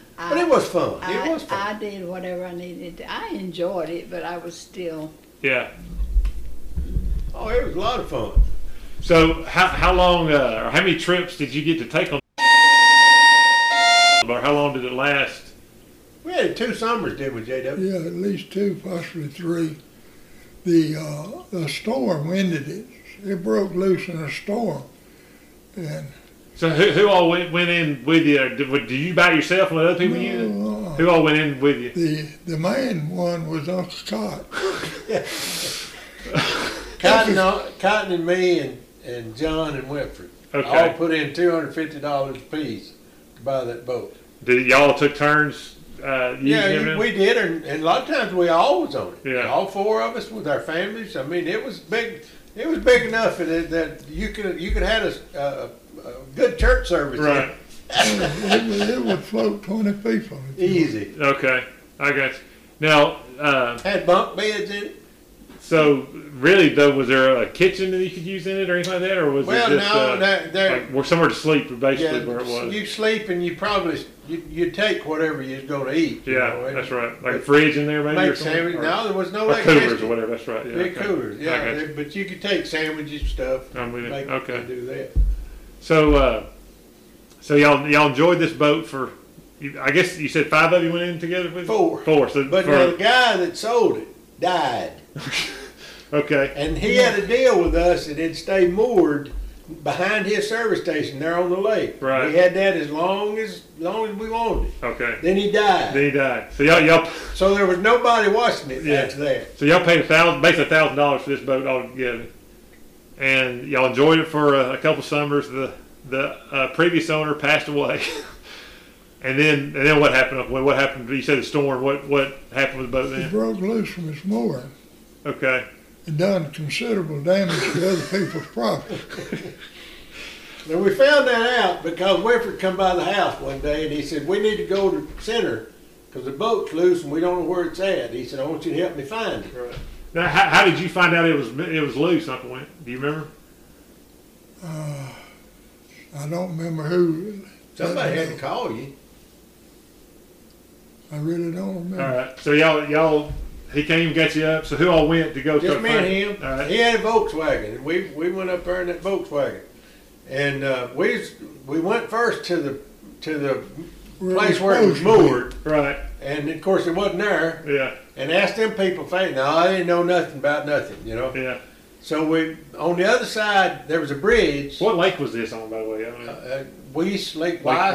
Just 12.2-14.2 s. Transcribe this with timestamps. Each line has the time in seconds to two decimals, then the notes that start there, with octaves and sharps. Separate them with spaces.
12.41 A#5
13.75 F5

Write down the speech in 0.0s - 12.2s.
I, but it was fun. I, It was fun. I did whatever I needed. to. I enjoyed it, but I was still. Yeah. oh, it was a lot of fun. So how how long uh, or how many trips did you get to take on